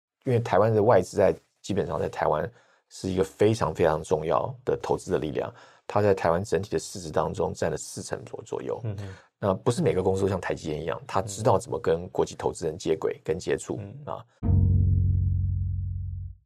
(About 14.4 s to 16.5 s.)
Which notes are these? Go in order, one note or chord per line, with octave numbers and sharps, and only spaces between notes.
G#1 C#2 F#2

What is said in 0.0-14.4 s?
因为台湾的外资在基本上在台湾。是一个非常非常重要的投资的力量，它在台湾整体的市值当中占了四成左左右。嗯哼，那不是每个公司都像台积电一样，他知道怎么跟国际投资人接轨跟接触、嗯、啊。